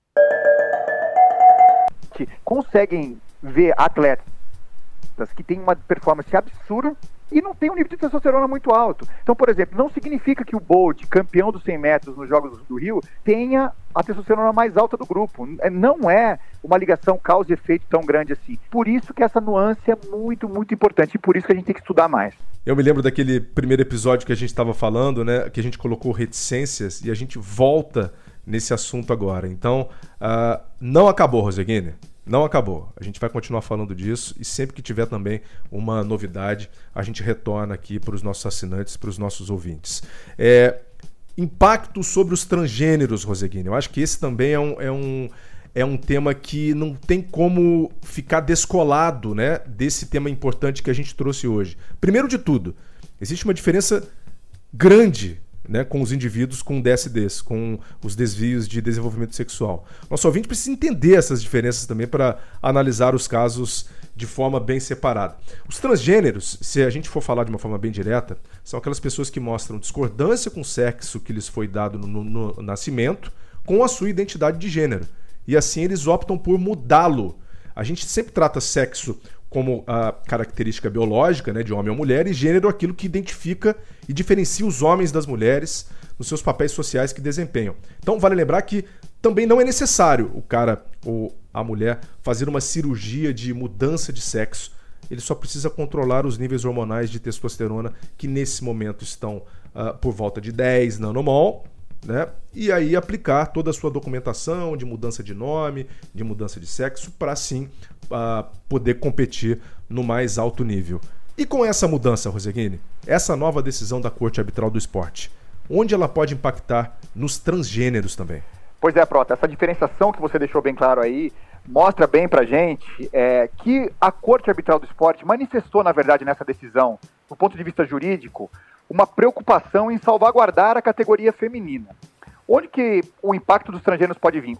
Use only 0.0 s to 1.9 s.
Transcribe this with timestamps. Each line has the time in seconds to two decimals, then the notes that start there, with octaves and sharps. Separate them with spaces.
0.17 D5
0.31 D#5
0.45 D5
0.59 D#5
0.73 F5
0.88 D#5
1.02 E5
1.16 F#5
1.31 F5
1.40 F#5
1.49 F5
1.59 F#5
1.69 F5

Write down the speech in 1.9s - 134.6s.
conseguem ver atletas que têm uma performance absurda e não tem um nível de testosterona muito alto. Então, por exemplo, não significa que o Bolt, campeão dos 100 metros nos Jogos do Rio, tenha a testosterona mais alta do grupo. É, não é uma ligação causa e efeito tão grande assim. Por isso que essa nuance é muito, muito importante e por isso que a gente tem que estudar mais. Eu me lembro daquele primeiro episódio que a gente estava falando, né, que a gente colocou reticências e a gente volta nesse assunto agora. Então, uh, não acabou, Roseguine. Não acabou. A gente vai continuar falando disso e sempre que tiver também uma novidade, a gente retorna aqui para os nossos assinantes, para os nossos ouvintes. É, impacto sobre os transgêneros, Roseguini. Eu acho que esse também é um, é um, é um tema que não tem como ficar descolado né, desse tema importante que a gente trouxe hoje. Primeiro de tudo, existe uma diferença grande né, com os indivíduos com DSDs, com os desvios de desenvolvimento sexual. Nosso ouvinte precisa entender essas diferenças também para analisar os casos de forma bem separada. Os transgêneros, se a gente for falar de uma forma bem direta, são aquelas pessoas que mostram discordância com o sexo que lhes foi dado no, no, no nascimento com a sua identidade de gênero. E assim eles optam por mudá-lo. A gente sempre trata sexo como a característica biológica, né, de homem ou mulher, e gênero aquilo que identifica e diferencia os homens das mulheres nos seus papéis sociais que desempenham. Então vale lembrar que também não é necessário o cara ou a mulher fazer uma cirurgia de mudança de sexo. Ele só precisa controlar os níveis hormonais de testosterona que nesse momento estão uh, por volta de 10 nanomol né? E aí aplicar toda a sua documentação de mudança de nome, de mudança de sexo, para sim uh, poder competir no mais alto nível. E com essa mudança, Roseguini, essa nova decisão da Corte Arbitral do Esporte, onde ela pode impactar nos transgêneros também? Pois é, Prota, essa diferenciação que você deixou bem claro aí mostra bem pra gente é, que a Corte Arbitral do Esporte manifestou, na verdade, nessa decisão, do ponto de vista jurídico, uma preocupação em salvaguardar a categoria feminina. Onde que o impacto dos transgêneros pode vir?